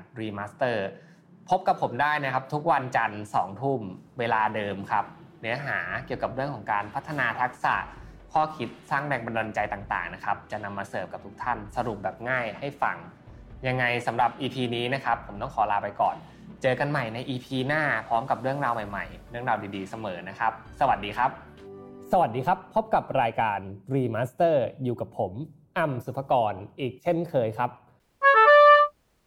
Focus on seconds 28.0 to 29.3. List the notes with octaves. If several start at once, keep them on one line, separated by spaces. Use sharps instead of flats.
C#5
A4
D5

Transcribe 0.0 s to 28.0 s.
Remaster พบกับผมได้นะครับทุกวันจันทร์2ทุ่ม เวลาเดิมครับเนื้อหาเกี่ยวกับเรื่องของการพัฒนาทักษะข้อคิดสร้างแรงบันดาลใจต่างๆนะครับจะนำมาเสิร์ฟกับทุกท่านสรุปแบบง่ายให้ฟัง ยังไงสำหรับ EP นี้นะครับผมต้องขอลาไปก่อน เจอกันใหม่ใน EP หน้าพร้อมกับเรื่องราวใหม่ๆ เรื่องราวดีๆเสมอนะครับ สวัสดีครับ สวัสดีครับ พบกับรายการ Remaster อยู่กับผม อ่ำสุภกรอีกเช่นเคยครับ